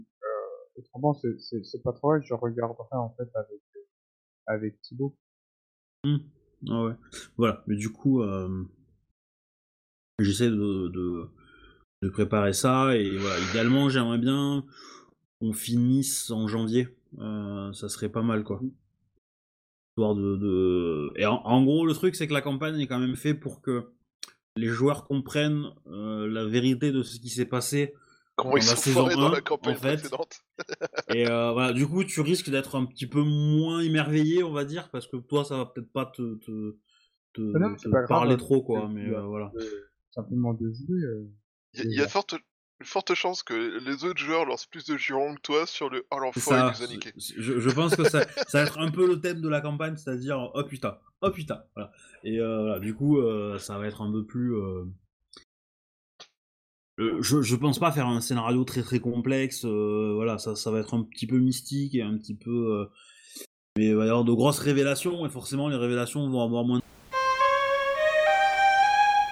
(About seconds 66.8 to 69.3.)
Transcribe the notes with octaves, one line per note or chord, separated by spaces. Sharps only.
C5
C#5
D#5
G5
G5
G#5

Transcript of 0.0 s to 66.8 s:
autrement c'est pas trop vrai. Je regarderai en fait avec avec Thibaut. Ah ouais. Voilà, mais du coup, euh, j'essaie de, de, préparer ça et voilà, idéalement, j'aimerais bien qu'on finisse en janvier. Euh, ça serait pas mal, quoi. De, de... Et en, gros, le truc, c'est que la campagne est quand même fait pour que les joueurs comprennent euh, la vérité de ce qui s'est passé. Comment ils sont saison dans 1, la campagne en fait. précédente. Et euh, voilà, du coup, tu risques d'être un petit peu moins émerveillé, on va dire, parce que toi, ça va peut-être pas te, te, te, Ah non, te pas parler trop, quoi. Mais euh, voilà. Euh, simplement de jouer. Euh, Il y a, y une forte chance que les autres joueurs lancent plus de jurons que toi sur le Oh l'enfoiré nous a niqué. Je, je pense que ça, ça va être un peu le thème de la campagne, c'est-à-dire oh putain, oh putain, voilà. Et euh, voilà, du coup, euh, ça va être un peu plus. Euh, je, je pense pas faire un scénario très très complexe. euh, voilà, ça, ça va être un petit peu mystique et un petit peu. euh, mais il va y avoir de grosses révélations et forcément les révélations vont avoir moins